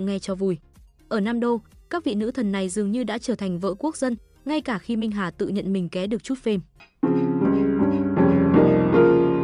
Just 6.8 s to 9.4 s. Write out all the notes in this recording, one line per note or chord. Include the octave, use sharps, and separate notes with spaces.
C#3 F3 C4
C#2 C#3 G3
G2 G3 C#4
F1 F2 C#3 G3 C#4
C2 C3 F3 A#3 D#4
C#3 F3 A#3 F4 A#4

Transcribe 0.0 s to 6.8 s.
nghe cho vui. Ở Nam Đô, các vị nữ thần này dường như đã trở thành vợ quốc dân, ngay cả khi Minh Hà tự nhận mình ké được chút phêm.